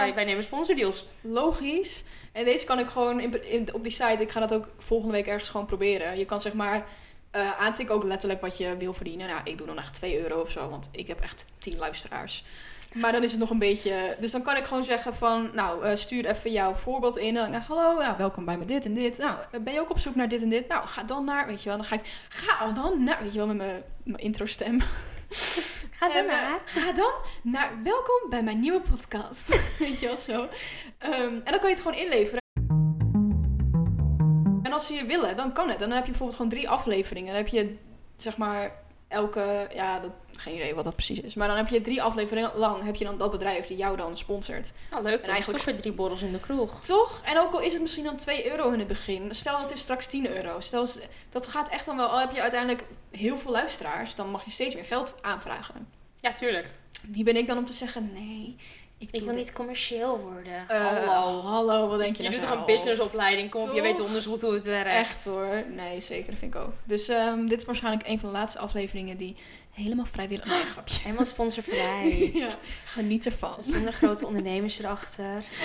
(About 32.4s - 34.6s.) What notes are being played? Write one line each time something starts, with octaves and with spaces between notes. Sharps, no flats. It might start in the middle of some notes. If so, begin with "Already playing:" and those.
A#1
D#3
A1
G#3
D#2
C2
C2
E3
G1
D2
D#3
G3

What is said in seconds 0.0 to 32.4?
wij, wij nemen sponsordeals. logisch. En deze kan ik gewoon in, in- op die site, ik ga dat ook volgende week ergens gewoon proberen. Je kan zeg maar eh aantikken ook letterlijk wat je wil verdienen. Nou, ik doe dan echt 2 euro of zo, want ik heb echt 10 luisteraars. Maar dan is het nog een beetje... Dus dan kan ik gewoon zeggen van, nou, eh, stuur even jouw voorbeeld in. En dan, nou, hallo, nou, welkom bij me dit en dit. Nou, ben je ook op zoek naar dit en dit? Nou, ga dan naar, weet je wel. Dan ga ik, ga dan naar, weet je wel, met mijn, mijn intro stem. Ga En, eh, ga dan naar welkom bij mijn nieuwe podcast. Weet je wel zo. Ehm, en dan kan je het gewoon inleveren.